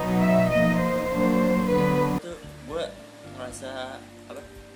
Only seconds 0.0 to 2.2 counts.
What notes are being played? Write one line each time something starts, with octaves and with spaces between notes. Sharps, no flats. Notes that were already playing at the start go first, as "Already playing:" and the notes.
Already playing: B2 F#3 B3 D#4
E5
F3 A#3 D#4 D#5
C5
F#3 A#3 D4
D3 F#3 B3 D4 B4